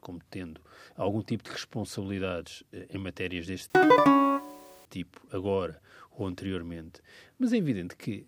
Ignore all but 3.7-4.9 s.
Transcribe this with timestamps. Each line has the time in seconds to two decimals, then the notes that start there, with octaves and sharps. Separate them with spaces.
3.75 F#4
3.82 D#4
3.90 B4
3.98 D5
4.06 C#4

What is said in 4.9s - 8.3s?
tipo, agora ou anteriormente, mas é evidente que